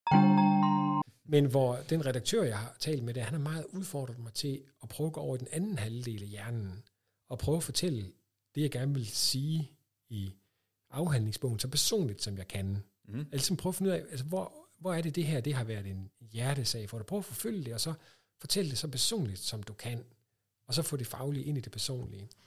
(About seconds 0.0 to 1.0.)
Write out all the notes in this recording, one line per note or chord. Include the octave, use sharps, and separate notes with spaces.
A#5
D3 G3 D4 G5
A#5
C6